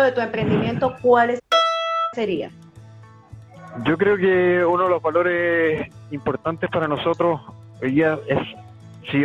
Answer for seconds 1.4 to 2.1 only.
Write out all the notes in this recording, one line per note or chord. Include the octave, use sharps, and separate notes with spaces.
E5